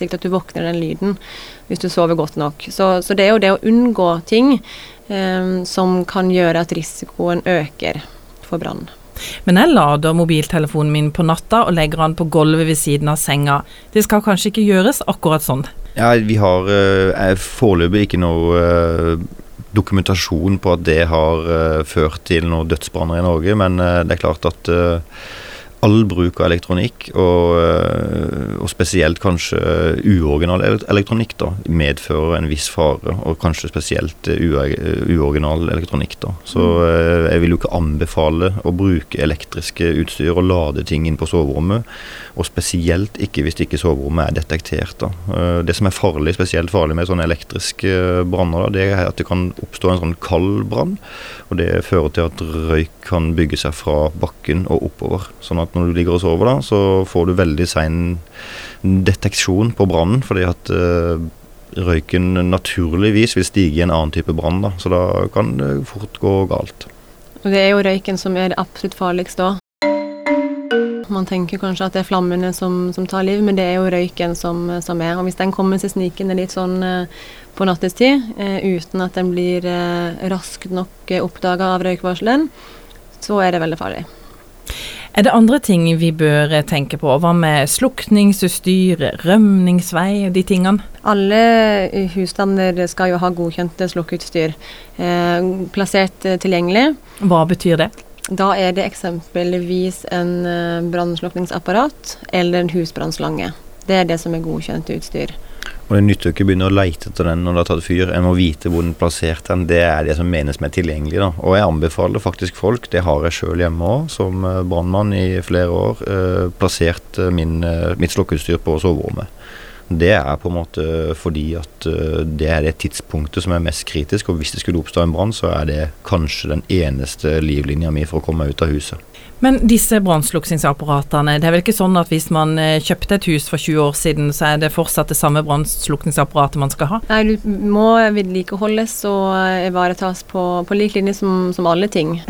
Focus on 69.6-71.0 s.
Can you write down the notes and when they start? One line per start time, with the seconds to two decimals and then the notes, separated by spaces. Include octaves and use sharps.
69.82 G#3 D4 D5
70.26 C#4 D4 D5
70.71 A#3 A#4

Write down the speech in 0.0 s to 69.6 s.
sikkert at du våkner den lyden hvis du sover godt nok. Så, så det er jo det å unngå ting um, som kan gjøre at risikoen øker for brann. Men jeg lader mobiltelefonen min på natta og legger den på gulvet ved siden av senga. Det skal kanskje ikke gjøres akkurat sånn? Ja, vi har uh, foreløpig ikke noe uh, dokumentasjon på at det har uh, ført til noen dødsbranner i Norge, men det er klart at all bruk av elektronikk, og, eh, og, spesielt kanskje uoriginal elektronikk, da, medfører en viss fare. Og kanskje spesielt uoriginal elektronikk. da. Så eh, jeg vil jo ikke anbefale å bruke elektriske utstyr og lade ting inn på soverommet. Og spesielt ikke hvis ikke soverommet er detektert. da. Eh, det som er farlig, spesielt farlig med sånne elektriske branner, det er at det kan oppstå en sånn kald brann. Og det fører til at røyk kan bygge seg fra bakken og oppover. sånn at at når du ligger og sover, da, så får du veldig sein deteksjon på brannen, fordi at uh, røyken naturligvis vil stige i en annen type brann. Så da kan det fort gå galt. Det er jo røyken som er absolutt farligste da.